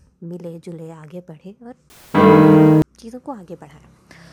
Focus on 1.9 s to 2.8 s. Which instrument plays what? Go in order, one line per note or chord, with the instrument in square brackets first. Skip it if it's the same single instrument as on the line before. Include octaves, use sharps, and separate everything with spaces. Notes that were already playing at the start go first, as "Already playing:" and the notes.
[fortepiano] G2 A3 [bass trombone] D#3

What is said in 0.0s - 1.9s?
मिले जुले आगे बढ़े और